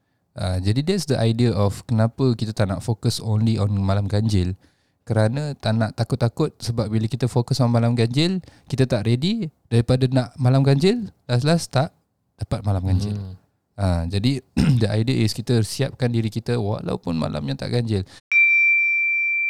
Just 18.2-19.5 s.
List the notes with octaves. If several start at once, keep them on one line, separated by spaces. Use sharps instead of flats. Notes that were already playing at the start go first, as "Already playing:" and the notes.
D7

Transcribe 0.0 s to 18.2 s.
Uh, jadi that's the idea of kenapa kita tak nak fokus only on malam ganjil. Kerana tak nak takut-takut sebab bila kita fokus on malam ganjil, kita tak ready daripada nak malam ganjil, last-last tak dapat malam ganjil. Hmm. Uh, jadi the idea is kita siapkan diri kita walaupun malamnya tak ganjil.